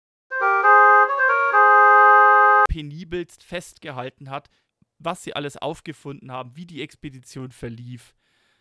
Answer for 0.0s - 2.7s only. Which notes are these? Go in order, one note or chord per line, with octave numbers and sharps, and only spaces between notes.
C5
G4 A#4
G#4 C5
C#5
C5
A#4 C#5
G#4 C5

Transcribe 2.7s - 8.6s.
penibelst festgehalten hat, was sie alles aufgefunden haben, wie die Expedition verlief,